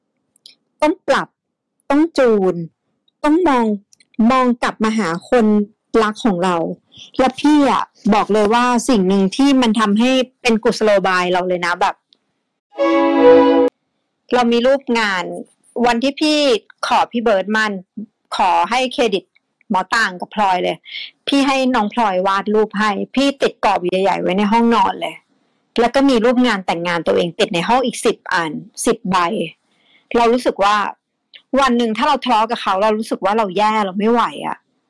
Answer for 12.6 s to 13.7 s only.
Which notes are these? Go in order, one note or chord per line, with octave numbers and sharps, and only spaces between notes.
C#4 E4 G#4 C#5
B4